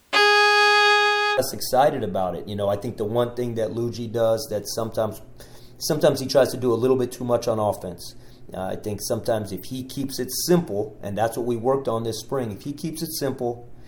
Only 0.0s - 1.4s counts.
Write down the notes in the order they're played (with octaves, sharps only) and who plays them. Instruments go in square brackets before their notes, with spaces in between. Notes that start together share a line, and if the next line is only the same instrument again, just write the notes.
[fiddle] G#4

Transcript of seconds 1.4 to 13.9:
us excited about it. You know, I think the one thing that Ludgy does that sometimes sometimes he tries to do a little bit too much on offense. Uh, I think sometimes if he keeps it simple, and that's what we worked on this spring, if he keeps it simple